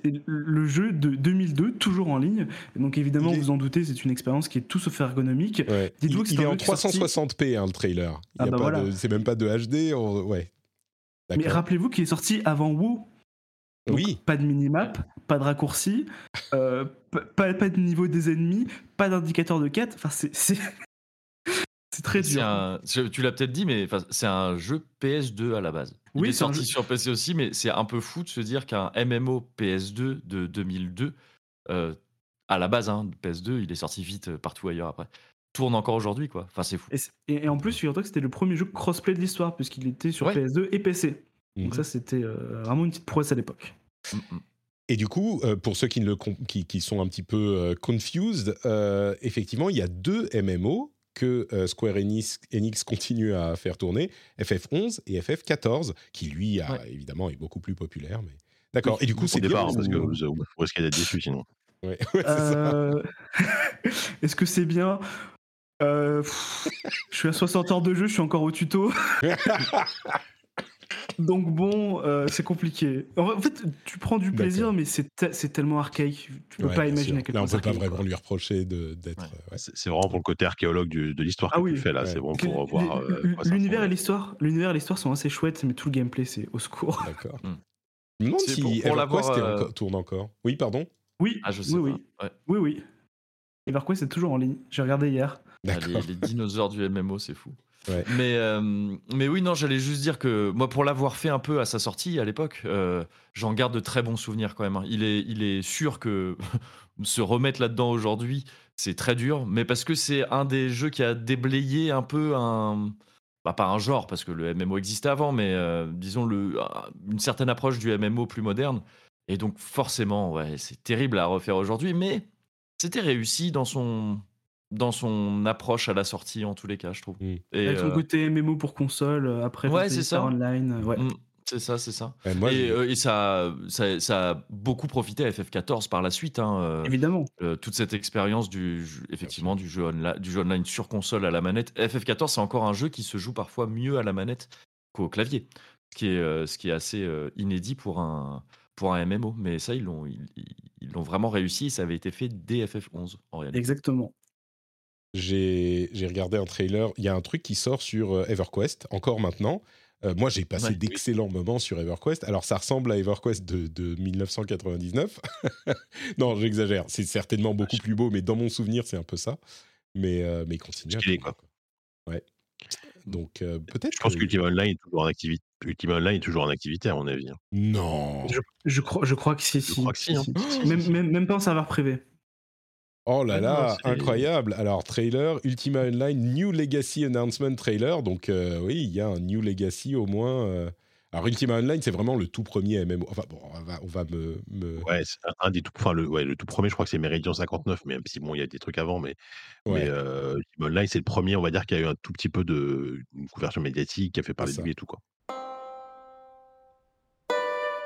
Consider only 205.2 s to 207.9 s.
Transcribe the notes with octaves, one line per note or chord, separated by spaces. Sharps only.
C4
B4 D5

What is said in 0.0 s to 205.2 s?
le jeu de 2002, toujours en ligne. Donc évidemment, est- vous en doutez, c'est une expérience qui est tout sauf ergonomique. Ouais. Il, que il est en jeu qui est sorti- 360p hein, le trailer. Ah bah voilà. C'est même pas de HD. on- Ouais. Mais rappelez-vous qu'il est sorti avant WoW. Donc, Oui. Pas de minimap, pas de raccourci, euh, pas, pas de niveau des ennemis, pas d'indicateur de quête. Enfin, c'est c'est c'est très C'est dur. un- tu l'as peut-être dit, mais enfin, c'est un jeu PS2 à la base. Il Oui, est sorti jeu- sur PC aussi, mais c'est un peu fou de se dire qu'un MMO PS2 de 2002, euh, à la base, hein, PS2, il est sorti vite euh, partout ailleurs après, tourne encore aujourd'hui, quoi. Enfin, c'est fou. Et, c'est- et- et en plus, figure-toi que c'était le premier jeu crossplay de l'histoire, puisqu'il était sur Ouais. PS2 et PC. Donc Mhm. ça, c'était euh, vraiment une petite prouesse à l'époque. Mm, mm. Et du coup, euh, pour ceux qui, ne le com- qui, qui sont un petit peu euh, confused, euh, effectivement, il y a deux MMO que euh, Square Enix, Enix continue à faire tourner, FF11 et FF14, qui lui, a, Ouais. évidemment, est beaucoup plus populaire. Mais... D'accord. Et du coup, c'est départ, bien, parce que ou- vous, vous risquez d'être déçu sinon. Ouais, ouais, c'est ça. Euh, Est-ce que c'est bien? Euh, Je suis à 60 heures de jeu, je suis encore au tuto. Donc bon, euh, c'est compliqué. En fait, tu prends du plaisir, mais c'est te- c'est tellement archaïque. Tu peux Ouais, pas imaginer quel Là, point on c'est peut pas vraiment quoi. lui reprocher de- d'être. Ouais. euh, ouais. C'est vraiment pour le côté archéologue du- de l'histoire Ah que oui. tu fais là. Ouais. C'est bon pour voir. euh, L'univers et l'histoire, l'univers et l'histoire sont assez chouettes, mais tout le gameplay c'est au secours. D'accord. Hmm. Je me demande si pour- pour EverQuest euh, tourne encore. Oui, pardon? Oui, Ah, je sais oui, pas. oui, Ouais. oui, oui. EverQuest c'est toujours en ligne. J'ai regardé hier. Ah, les dinosaures du MMO, c'est fou. Mais, euh, mais oui, non, j'allais juste dire que moi, pour l'avoir fait un peu à sa sortie à l'époque, euh, j'en garde de très bons souvenirs quand même. hein. Il est, il est sûr que se remettre là-dedans aujourd'hui, c'est très dur, mais parce que c'est un des jeux qui a déblayé un peu un. Bah, pas un genre, parce que le MMO existait avant, mais euh, disons le, une certaine approche du MMO plus moderne. Et donc, forcément, c'est terrible à refaire aujourd'hui, mais c'était réussi dans son, dans son approche à la sortie, en tous les cas, je trouve. Mm. Et, Avec son euh, côté MMO pour console, euh, après Ouais, c'est ça. Online. euh, ouais. mm, C'est ça, c'est ça. Moi, et euh, ça, ça, ça a beaucoup profité à FF14 par la suite. hein, euh, Évidemment. euh, toute cette expérience du jeu- effectivement du jeu, online, du jeu online sur console à la manette. FF14, c'est encore un jeu qui se joue parfois mieux à la manette qu'au clavier, ce qui est, euh, ce qui est assez euh, inédit pour un, pour un MMO. Mais ça, ils l'ont ils, ils- ils l'ont vraiment réussi et ça avait été fait dès FF11 en réalité. Exactement. J'ai regardé un trailer. Il y a un truc qui sort sur euh, EverQuest, encore maintenant. Euh, moi, j'ai passé Ouais. d'excellents moments sur EverQuest. Alors, ça ressemble à EverQuest de, de 1999. non, j'exagère. C'est certainement beaucoup plus beau, mais dans mon souvenir, c'est un peu ça. Mais, euh, mais il continue à quoi. Ouais. Donc, euh, peut-être. Je pense que- qu'Ultima Online est toujours en activité. Ultima Online est toujours en activité, à mon avis. hein. Non. Je, je crois, je crois que si, Je si. crois que si, hein. Même, même, même pas en serveur privé. Oh là Ah là, non, incroyable. Alors, trailer, Ultima Online, New Legacy Announcement Trailer. Donc, euh, oui, il y a un New Legacy au moins. euh. Alors, Ultima Online, c'est vraiment le tout premier MMO. Enfin, bon, on va, on va me. me- Ouais, c'est un- des tout, enfin le, ouais, le tout premier, je crois que c'est Meridian 59, même si bon, il y a des trucs avant, mais, Ouais. mais euh, Ultima Online, c'est le premier, on va dire, qui a eu un tout petit peu de une couverture médiatique, qui a fait parler de lui et tout quoi.